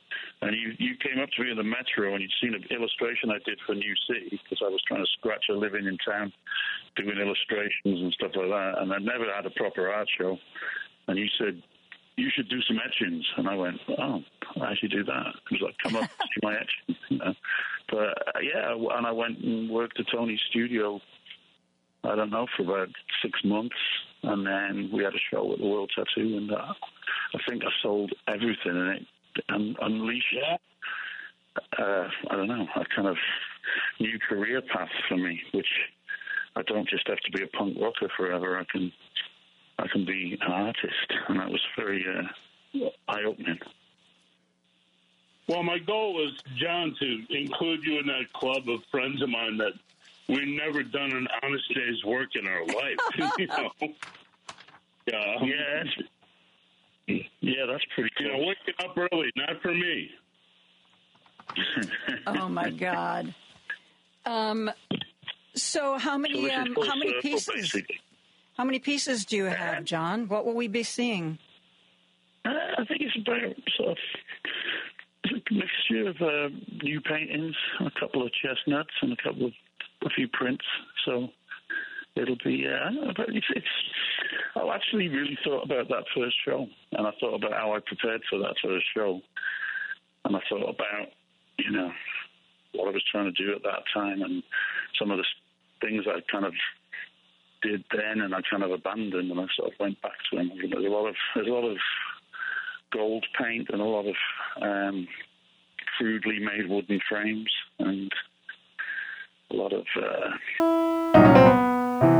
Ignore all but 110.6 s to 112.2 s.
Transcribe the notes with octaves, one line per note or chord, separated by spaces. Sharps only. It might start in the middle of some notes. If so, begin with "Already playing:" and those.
Already playing: E4
C2 A#2 F#3 D#4
C#4
C4
B3
C3 E3